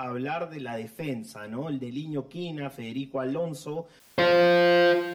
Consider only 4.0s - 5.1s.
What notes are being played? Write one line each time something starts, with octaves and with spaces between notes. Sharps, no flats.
F4 C5